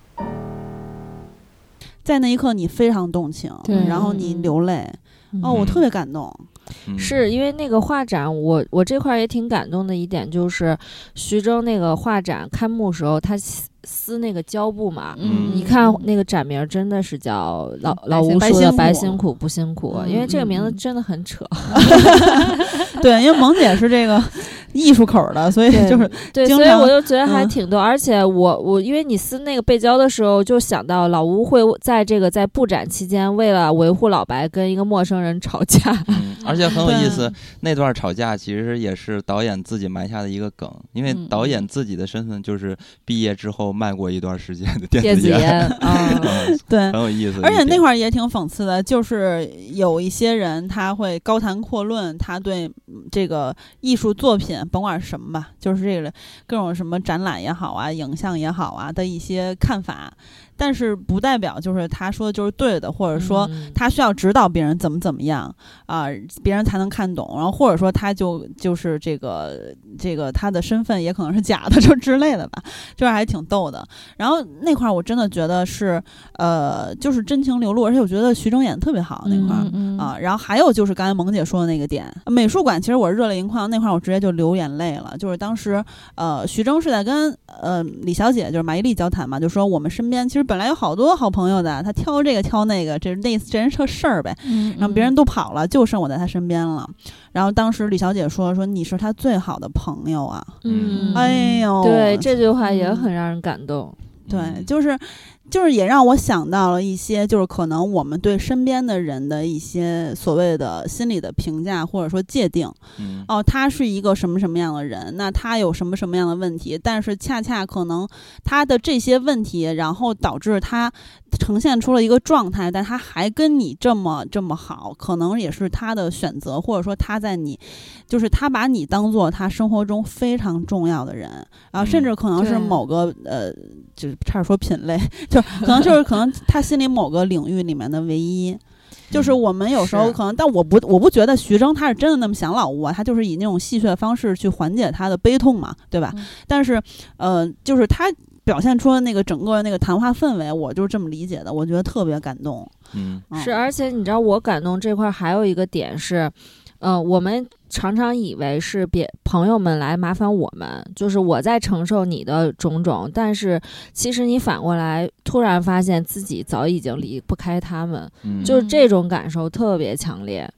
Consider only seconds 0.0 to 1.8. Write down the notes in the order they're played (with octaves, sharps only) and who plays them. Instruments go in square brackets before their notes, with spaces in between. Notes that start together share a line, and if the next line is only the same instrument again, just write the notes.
[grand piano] D#1 D5 A#5